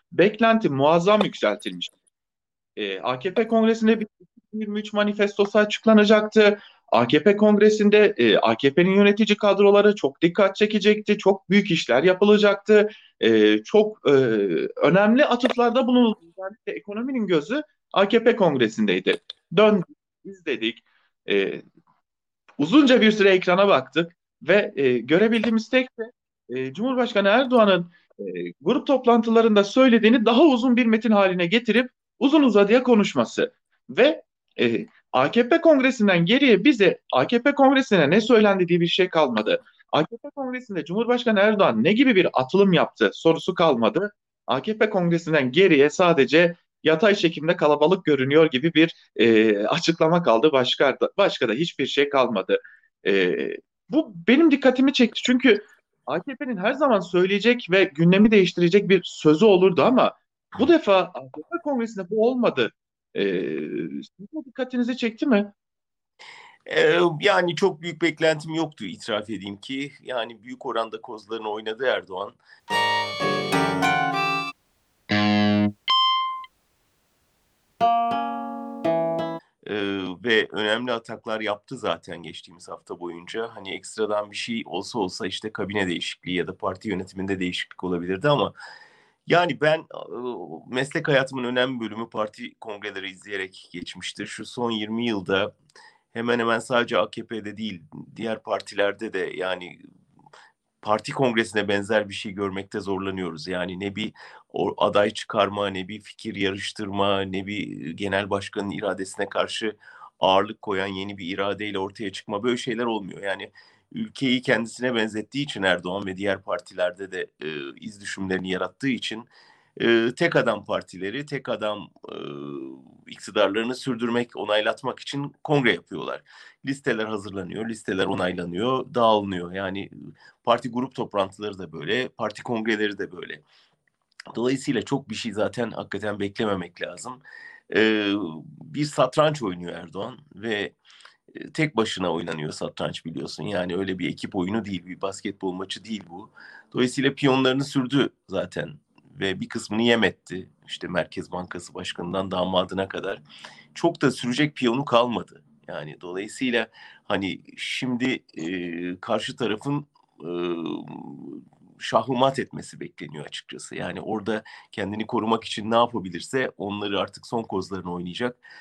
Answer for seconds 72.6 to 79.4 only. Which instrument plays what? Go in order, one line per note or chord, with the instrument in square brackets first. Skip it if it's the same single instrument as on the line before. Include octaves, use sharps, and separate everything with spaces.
[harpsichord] G#2 A#4 D6 [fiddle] D5 C#6 [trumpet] A#5
[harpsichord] A#1 G2 D3 [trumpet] C#5
[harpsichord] A1 D3 E4 [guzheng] F#2 [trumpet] G4
[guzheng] F4 G5 [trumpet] F#5
[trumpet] G4 [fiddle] D6 E6
[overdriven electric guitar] G#2
C6
[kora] A#3
C#4
E3
E4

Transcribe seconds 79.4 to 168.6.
Ee, ve önemli ataklar yaptı zaten geçtiğimiz hafta boyunca. Hani ekstradan bir şey olsa olsa işte kabine değişikliği ya da parti yönetiminde değişiklik olabilirdi ama yani ben meslek hayatımın önemli bölümü parti kongreleri izleyerek geçmiştir. Şu son 20 yılda hemen hemen sadece AKP'de değil diğer partilerde de yani parti kongresine benzer bir şey görmekte zorlanıyoruz. Yani ne bir aday çıkarma, ne bir fikir yarıştırma, ne bir genel başkanın iradesine karşı ağırlık koyan yeni bir iradeyle ortaya çıkma böyle şeyler olmuyor. Yani ülkeyi kendisine benzettiği için Erdoğan ve diğer partilerde de e, iz düşümlerini yarattığı için e, tek adam partileri, tek adam e, iktidarlarını sürdürmek, onaylatmak için kongre yapıyorlar. Listeler hazırlanıyor, listeler onaylanıyor, dağılınıyor. Yani parti grup toplantıları da böyle, parti kongreleri de böyle. Dolayısıyla çok bir şey zaten hakikaten beklememek lazım. Ee, bir satranç oynuyor Erdoğan ve tek başına oynanıyor satranç biliyorsun. Yani öyle bir ekip oyunu değil, bir basketbol maçı değil bu. Dolayısıyla piyonlarını sürdü zaten ve bir kısmını yem etti. İşte Merkez Bankası Başkanı'ndan damadına kadar. Çok da sürecek piyonu kalmadı. Yani dolayısıyla hani şimdi e, karşı tarafın e, şahmat etmesi bekleniyor açıkçası. Yani orada kendini korumak için ne yapabilirse onları artık son kozlarını oynayacak